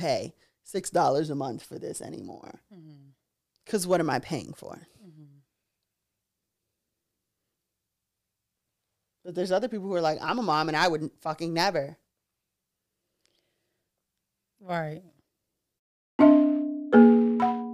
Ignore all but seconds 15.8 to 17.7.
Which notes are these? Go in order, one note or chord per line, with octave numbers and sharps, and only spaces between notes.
C4 D4 D#5 E5
A#3 G#4 B4
F#5 B5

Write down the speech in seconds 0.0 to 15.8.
pay $6 a month for this anymore. Mm-hmm. Because what am I paying for? Mm-hmm. But there's other people who are like, I'm a mom and I wouldn't fucking never. Right.